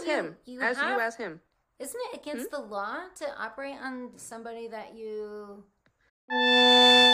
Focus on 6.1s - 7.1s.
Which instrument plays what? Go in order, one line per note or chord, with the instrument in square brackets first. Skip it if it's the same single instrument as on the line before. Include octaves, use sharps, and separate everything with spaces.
[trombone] B3 [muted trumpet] A5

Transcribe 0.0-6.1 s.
that you- him. You as have, you as him. Isn't it against Hmm? the law to operate on somebody that you